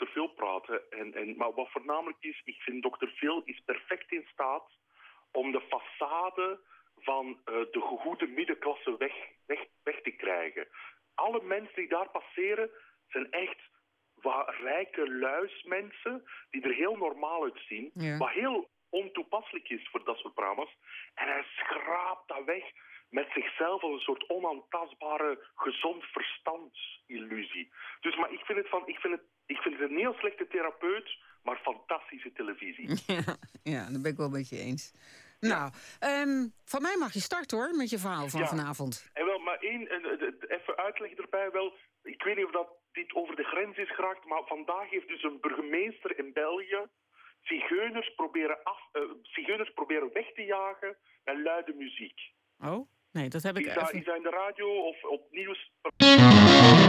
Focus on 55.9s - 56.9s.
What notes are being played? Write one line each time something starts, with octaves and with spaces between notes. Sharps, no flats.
C#4
B2
G2 G#3
C#4 F4
B2 A#4
E3 G3